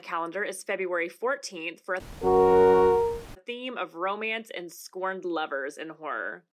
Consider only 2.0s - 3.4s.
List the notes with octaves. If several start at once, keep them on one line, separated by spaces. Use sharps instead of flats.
F#2 F#4 A#4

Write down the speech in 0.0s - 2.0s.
calendar is February 14th for a